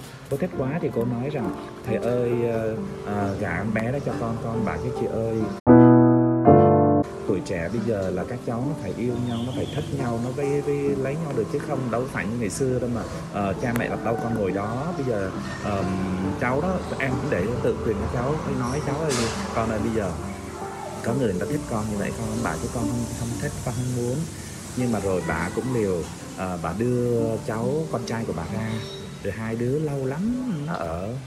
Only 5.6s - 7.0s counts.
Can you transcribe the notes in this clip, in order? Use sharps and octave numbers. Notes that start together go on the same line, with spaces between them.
B2 B3 E4
G2 D3 A3 D4 F4